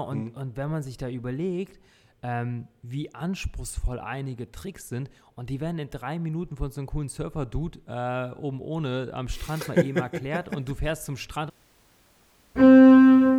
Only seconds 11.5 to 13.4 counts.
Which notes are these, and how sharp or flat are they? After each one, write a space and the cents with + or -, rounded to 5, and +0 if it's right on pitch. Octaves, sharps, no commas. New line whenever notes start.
C4 +0